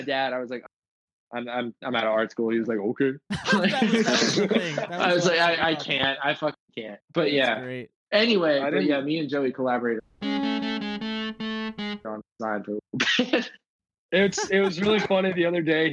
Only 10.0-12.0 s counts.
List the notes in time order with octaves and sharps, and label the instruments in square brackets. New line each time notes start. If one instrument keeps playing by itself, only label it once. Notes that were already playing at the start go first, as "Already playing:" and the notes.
[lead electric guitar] G#3 [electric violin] C#4
[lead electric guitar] A3
A3
G#3
A3
A3
G#3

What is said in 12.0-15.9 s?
on the side for a little bit. It's it was really funny the other day.